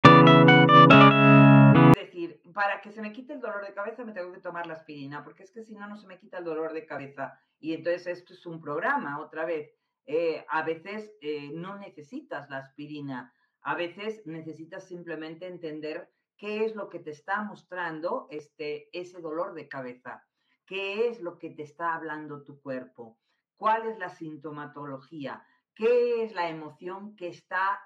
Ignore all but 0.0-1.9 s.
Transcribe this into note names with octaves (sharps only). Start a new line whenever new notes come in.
C#3 E3 B3 D5
E5
F#5
D5
C#3 G#3 C#4 E5
D5
E5
C#3 E3 B3